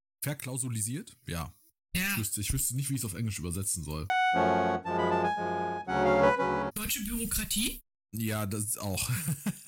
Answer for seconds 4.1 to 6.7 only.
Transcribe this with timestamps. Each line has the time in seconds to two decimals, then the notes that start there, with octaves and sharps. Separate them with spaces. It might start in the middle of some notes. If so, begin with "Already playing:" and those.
Already playing: F#5
4.34 F#2 F3 A3 C#4
4.85 F#2 F3 G#3 A5
4.98 B5
5.11 A5
5.24 G#5
5.37 F#2 F3 G#3
5.87 D2 C#3 F#3 C#4 F#5
6.05 F5
6.22 B4
6.39 D2 C#3 F#3 C#4 B4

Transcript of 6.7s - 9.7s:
Deutsche Bürokratie? Ja, das ist auch.